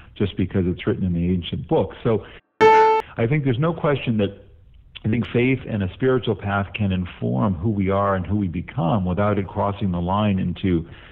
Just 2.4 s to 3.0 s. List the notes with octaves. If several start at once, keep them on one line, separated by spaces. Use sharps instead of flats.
A4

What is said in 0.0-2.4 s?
just because it's written in the ancient books so